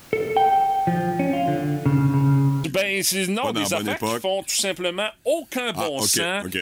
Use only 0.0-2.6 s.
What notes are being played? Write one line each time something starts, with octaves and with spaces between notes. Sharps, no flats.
A4
G5
F3
C#4
F4
D3
C#3
C#3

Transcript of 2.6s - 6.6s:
Du- Ben, non, des affaires qui font tout simplement aucun Ah, bon sens